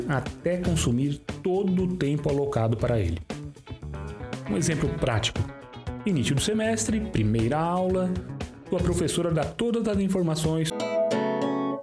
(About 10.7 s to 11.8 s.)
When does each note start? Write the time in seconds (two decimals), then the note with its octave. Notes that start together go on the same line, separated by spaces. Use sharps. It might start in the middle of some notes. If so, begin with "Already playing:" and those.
Already playing: A2 G#3 B3
10.80 E4
11.11 C#3 F#3 A3 B3
11.42 C#4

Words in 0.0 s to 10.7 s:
até consumir todo o tempo alocado para ele. Um exemplo prático: início do semestre, primeira aula, sua professora dá todas as informações